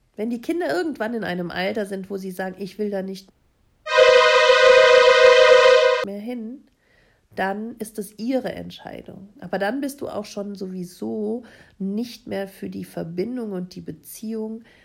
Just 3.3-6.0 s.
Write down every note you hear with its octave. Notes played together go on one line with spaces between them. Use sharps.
B4 C5 D#5